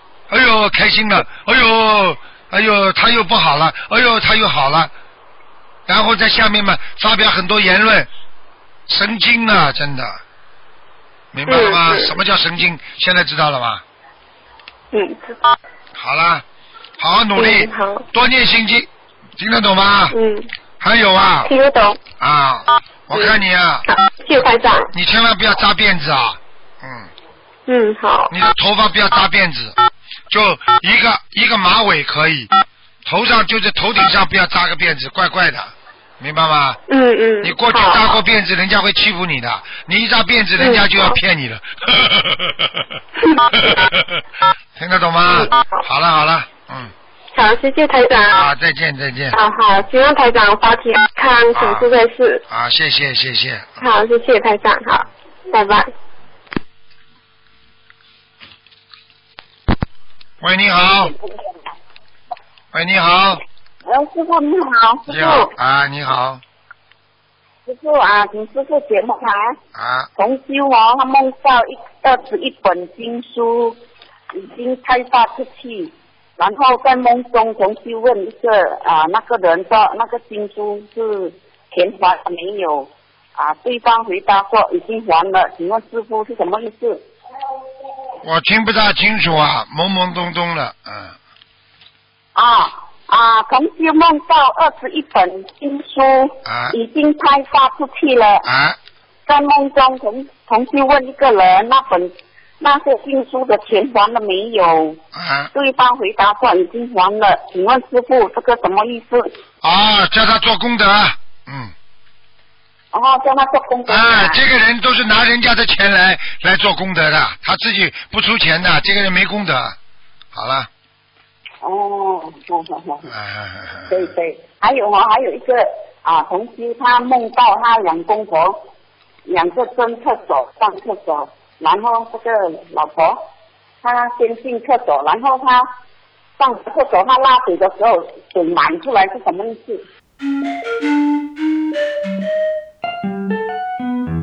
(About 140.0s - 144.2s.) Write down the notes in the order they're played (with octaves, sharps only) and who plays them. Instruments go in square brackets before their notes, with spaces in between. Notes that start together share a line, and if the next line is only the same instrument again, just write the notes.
[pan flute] C#4
F5
A#4
D4
D#4
D5
G3
D#5
[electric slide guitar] F5
G3
A4
F#5
B3
E2